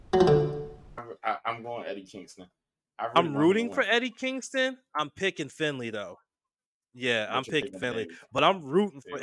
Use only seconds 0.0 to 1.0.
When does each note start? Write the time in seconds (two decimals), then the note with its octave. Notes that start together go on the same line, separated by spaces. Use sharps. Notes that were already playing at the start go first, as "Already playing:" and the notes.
0.14 F#3
0.21 F3
0.27 D3